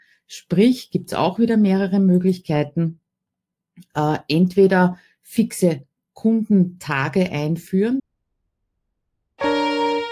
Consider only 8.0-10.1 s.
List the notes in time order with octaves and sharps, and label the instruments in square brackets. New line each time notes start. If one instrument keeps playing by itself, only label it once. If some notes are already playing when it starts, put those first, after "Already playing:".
[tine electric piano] D4 C#5 [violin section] A#4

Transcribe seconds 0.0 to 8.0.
Sprich, gibt's auch wieder mehrere Möglichkeiten. Äh, entweder fixe Kundentage einführen,